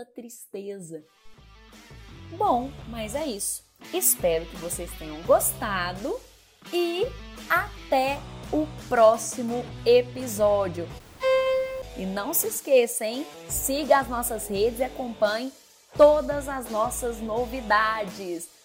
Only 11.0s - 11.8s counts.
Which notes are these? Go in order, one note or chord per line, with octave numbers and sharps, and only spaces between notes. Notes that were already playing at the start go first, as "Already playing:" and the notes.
C5